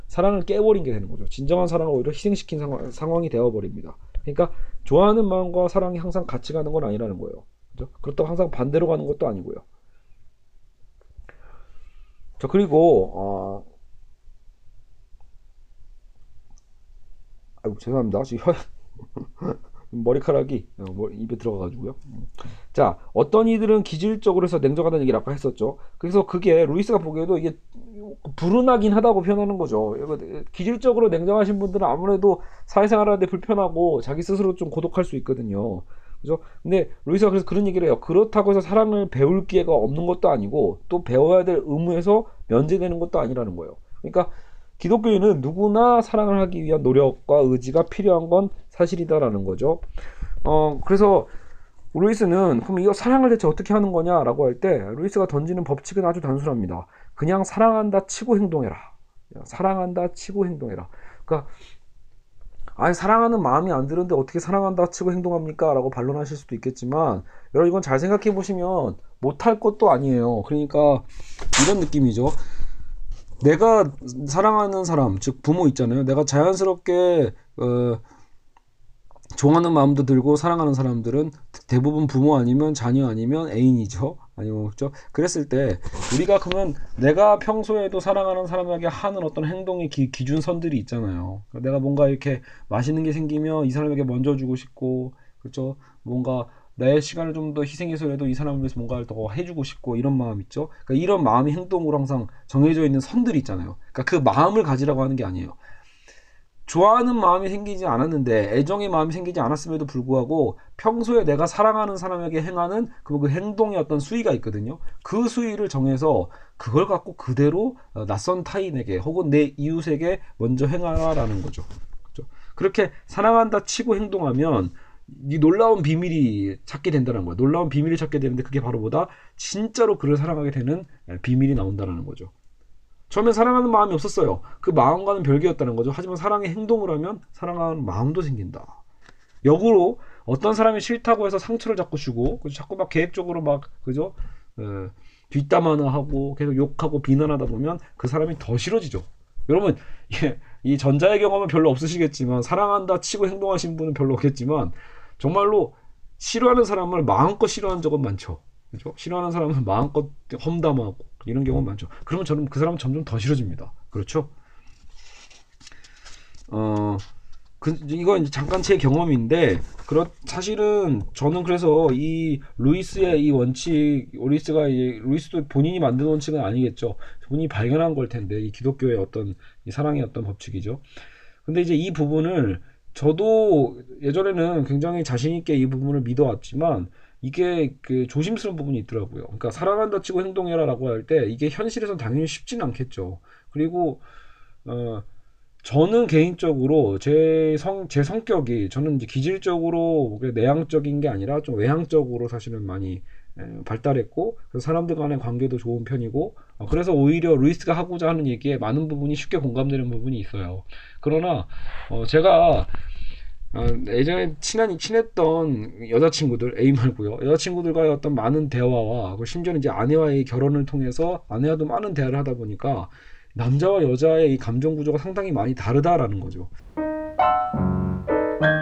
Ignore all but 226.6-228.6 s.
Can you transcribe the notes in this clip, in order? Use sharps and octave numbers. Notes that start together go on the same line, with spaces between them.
D#4
D#5 F#5 A5 C6 E6
C#2 F#2
D#4 A4 B4 D5
D#3 D#5 G6 G#6